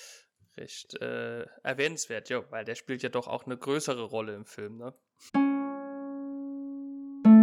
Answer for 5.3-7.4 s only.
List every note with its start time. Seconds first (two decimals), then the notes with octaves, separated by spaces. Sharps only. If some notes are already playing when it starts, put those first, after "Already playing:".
5.34 C#4
7.25 A3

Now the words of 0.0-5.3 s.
recht äh, erwähnenswert, ja, weil der spielt ja doch auch eine größere Rolle im Film, ne?